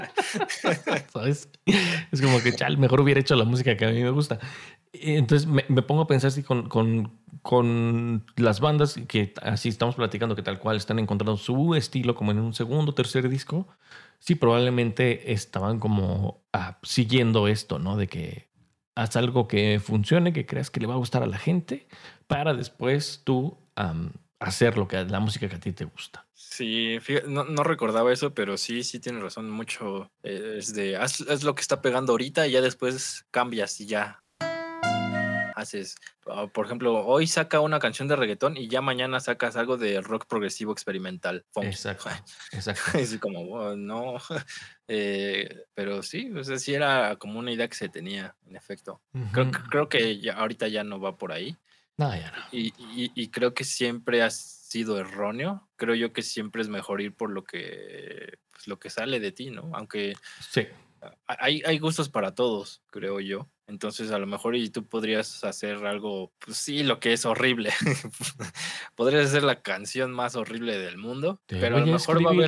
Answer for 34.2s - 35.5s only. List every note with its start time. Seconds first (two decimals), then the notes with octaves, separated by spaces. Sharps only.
34.41 E4
34.83 A2 G3 B3 F5
35.12 D#5